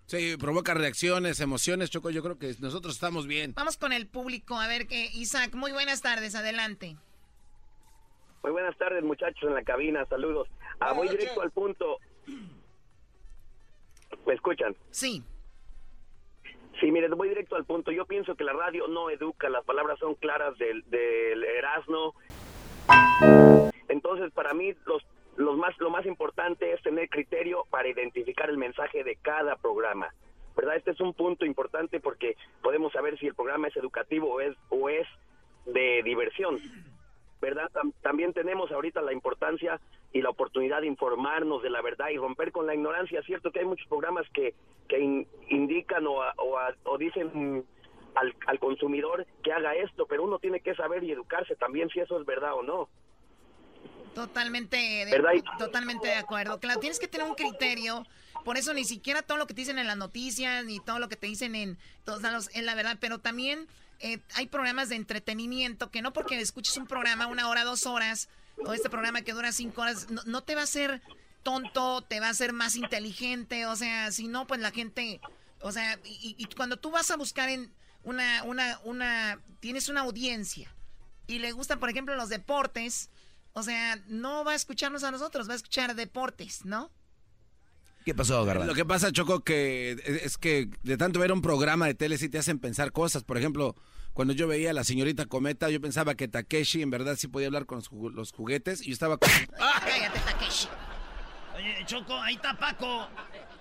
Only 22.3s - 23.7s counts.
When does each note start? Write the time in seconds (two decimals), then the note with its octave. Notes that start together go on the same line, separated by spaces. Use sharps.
22.89 B5 G6 E7
23.22 D2 D#5